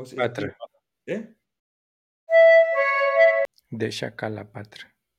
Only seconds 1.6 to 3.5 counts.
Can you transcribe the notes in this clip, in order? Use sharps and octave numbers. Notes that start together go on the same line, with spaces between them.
E5
C#5
E5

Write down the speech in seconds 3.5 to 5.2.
De Shakalapatra.